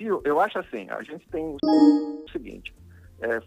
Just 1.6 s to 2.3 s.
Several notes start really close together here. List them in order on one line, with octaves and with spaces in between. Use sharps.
D#4 G#5 A#4 D4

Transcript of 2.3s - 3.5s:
seguinte, é,